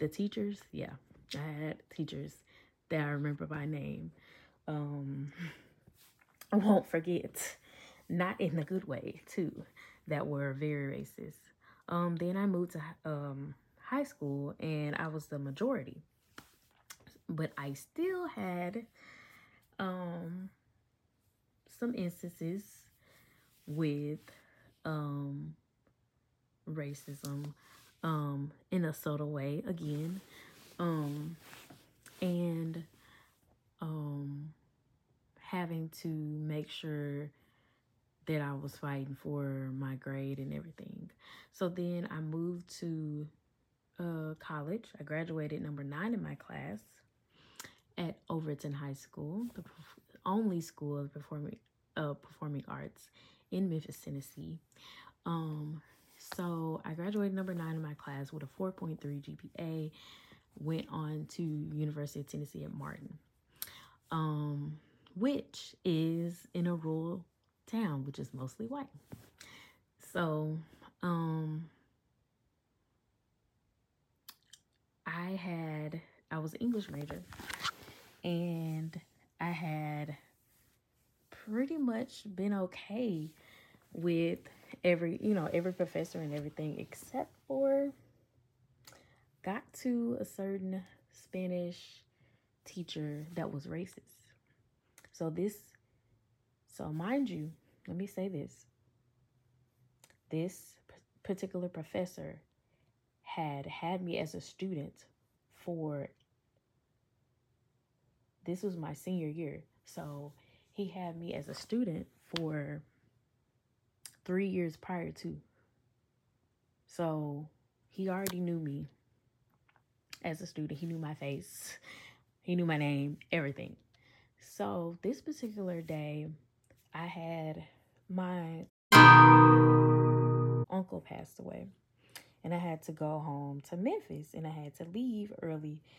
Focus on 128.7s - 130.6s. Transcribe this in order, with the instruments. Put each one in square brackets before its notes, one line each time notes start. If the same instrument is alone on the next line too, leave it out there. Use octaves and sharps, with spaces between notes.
[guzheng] B2 D#3 G#4 A#4 G5 C6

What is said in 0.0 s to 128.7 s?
the teachers, yeah, I had teachers that I remember by name. Um, I won't forget, not in a good way, too, that were very racist. Um, then I moved to um, high school and I was the majority. But I still had um some instances with um racism um in a subtle way again. Um and um having to make sure that I was fighting for my grade and everything. So then I moved to uh, college. I graduated number nine in my class at Overton High School, the only school of performing uh, performing arts in Memphis, Tennessee. Um, so I graduated number nine in my class with a 4.3 GPA. Went on to University of Tennessee at Martin, um, which is in a rural town, which is mostly white. So, um, I had, I was an English major and I had pretty much been okay with every, you know, every professor and everything except for got to a certain Spanish teacher that was racist. So this, so mind you, let me say this. This particular professor had had me as a student for this was my senior year. So he had me as a student for three years prior to. So he already knew me as a student. He knew my face, he knew my name, everything. So this particular day, I had my